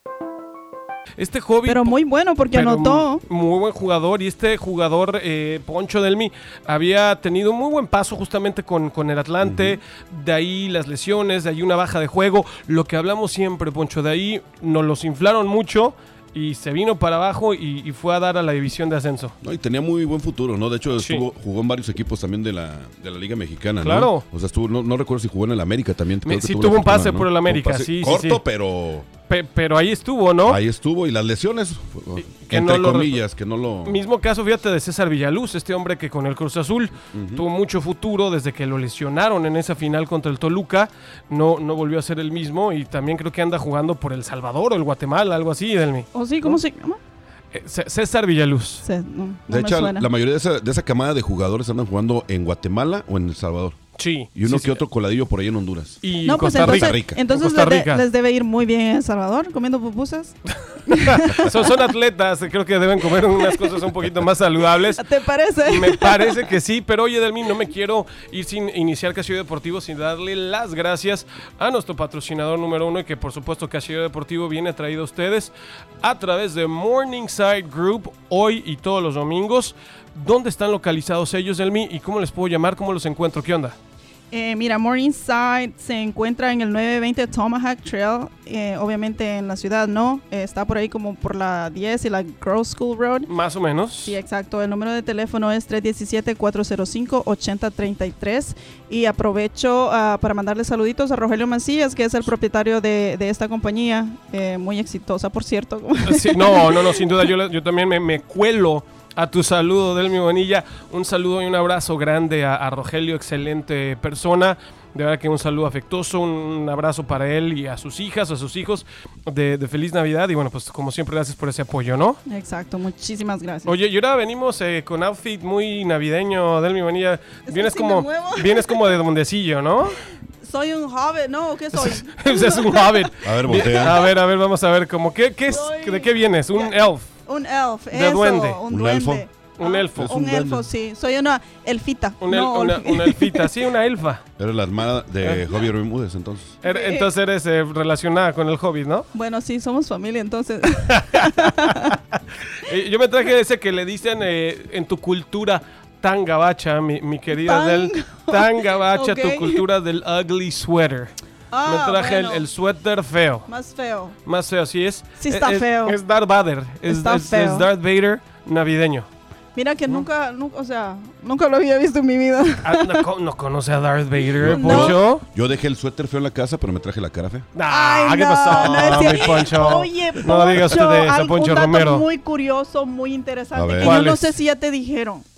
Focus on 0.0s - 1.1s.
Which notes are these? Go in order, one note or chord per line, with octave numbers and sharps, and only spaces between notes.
C5
E4
E5
C#6
C5
G5